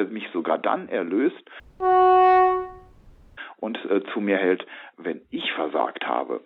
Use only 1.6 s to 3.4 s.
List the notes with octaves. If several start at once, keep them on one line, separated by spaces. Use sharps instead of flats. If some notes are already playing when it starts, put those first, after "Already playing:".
F#4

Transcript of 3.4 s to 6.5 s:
und äh, zu mir hält, wenn ich versagt habe.